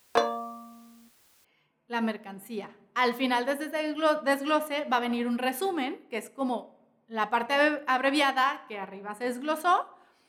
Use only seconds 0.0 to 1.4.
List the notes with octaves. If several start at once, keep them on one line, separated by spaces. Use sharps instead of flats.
A#3 D5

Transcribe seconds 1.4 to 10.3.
la mercancía. Al final de ese desglose va a venir un resumen, que es como la parte abreviada que arriba se desglosó,